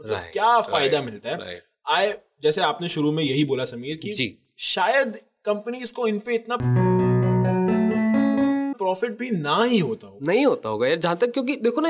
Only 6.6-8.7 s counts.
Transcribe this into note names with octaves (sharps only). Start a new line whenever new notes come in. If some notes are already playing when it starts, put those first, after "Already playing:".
Already playing: B2
F#3
B2
F#3
F#3
A3
A3
C#4
C#4